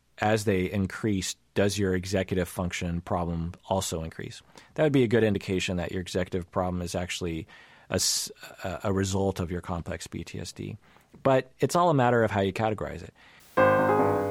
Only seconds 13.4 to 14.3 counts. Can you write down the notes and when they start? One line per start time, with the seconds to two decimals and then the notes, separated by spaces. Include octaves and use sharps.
13.57 G#1 C5
13.79 G#1
13.89 G#4
13.99 G2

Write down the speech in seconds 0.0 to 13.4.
as they increase, does your executive function problem also increase? That would be a good indication that your executive problem is actually a, a result of your complex PTSD. But it's all a matter of how you categorize it.